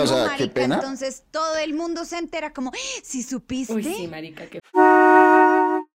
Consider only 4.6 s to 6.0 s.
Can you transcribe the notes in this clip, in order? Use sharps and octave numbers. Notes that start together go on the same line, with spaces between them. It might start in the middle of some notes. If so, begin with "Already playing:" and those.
D#4 F#4 A#5